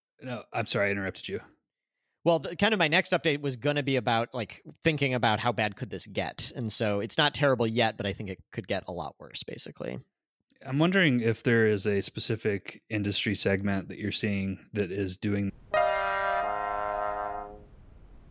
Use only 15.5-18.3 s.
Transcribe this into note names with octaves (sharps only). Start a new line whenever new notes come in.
G3 D#5 F5
G#2